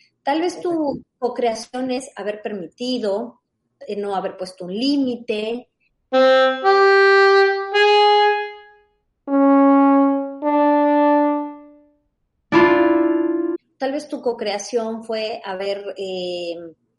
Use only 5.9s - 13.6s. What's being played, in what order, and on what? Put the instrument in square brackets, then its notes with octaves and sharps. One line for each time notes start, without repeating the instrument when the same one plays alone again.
[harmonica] C4
G4
G#4
[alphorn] C#4
D4
[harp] D4 E4 F4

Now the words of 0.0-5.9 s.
Tal vez tu co-creación es haber permitido, eh, no haber puesto un límite.